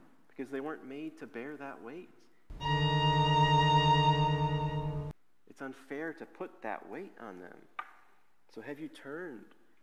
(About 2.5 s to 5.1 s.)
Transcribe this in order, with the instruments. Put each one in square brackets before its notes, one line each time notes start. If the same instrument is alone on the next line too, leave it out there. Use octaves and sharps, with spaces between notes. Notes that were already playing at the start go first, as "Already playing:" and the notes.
[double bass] D3 D#3 [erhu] A#5